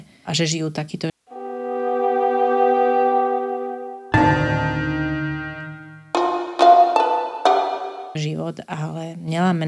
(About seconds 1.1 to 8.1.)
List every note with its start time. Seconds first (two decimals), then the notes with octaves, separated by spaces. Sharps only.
1.33 B3 G4
4.14 D2 A2 D#3 C4 A5
6.15 F4 F#4
6.59 F4 F#4 F5
6.96 B4 A5
7.45 G4 F5 F#5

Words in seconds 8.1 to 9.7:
život, ale neláme